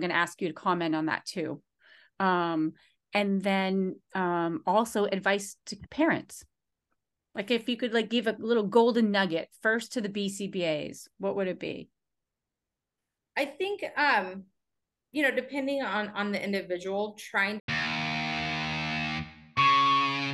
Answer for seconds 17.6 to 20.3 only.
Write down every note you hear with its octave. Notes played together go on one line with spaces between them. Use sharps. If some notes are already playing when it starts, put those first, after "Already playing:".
D#2
C#3 C#6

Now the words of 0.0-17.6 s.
going to ask you to comment on that too. Um, and then um, also advice to parents like if you could like give a little golden nugget first to the BCBAs, what would it be? I think um you know depending on on the individual trying